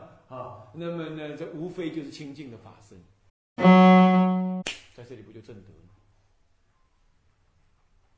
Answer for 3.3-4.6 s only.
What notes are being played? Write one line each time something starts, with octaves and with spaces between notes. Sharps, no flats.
F#3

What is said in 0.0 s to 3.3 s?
啊？那么呢，这无非就是清净的法身，